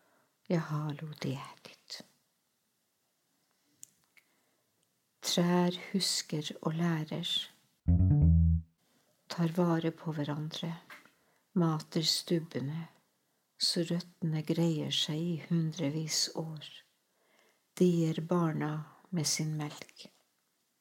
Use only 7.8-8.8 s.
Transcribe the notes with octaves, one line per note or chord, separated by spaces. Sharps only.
F2
F#2
D3
E2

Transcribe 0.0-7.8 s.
ja haalu tiedid. Trær husker og lærer,